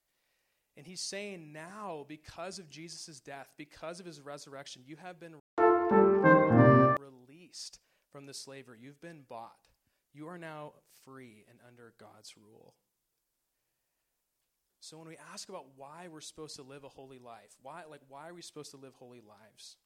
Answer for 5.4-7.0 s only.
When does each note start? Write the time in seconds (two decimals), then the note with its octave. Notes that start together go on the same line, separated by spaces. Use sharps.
5.58 F4 A4
5.91 G3 A4
6.24 D#3 C5
6.50 A#2
6.56 C3 D5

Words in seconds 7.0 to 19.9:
released from the slavery. You've been bought. You are now free and under God's rule. So when we ask about why we're supposed to live a holy life, why like why are we supposed to live holy lives?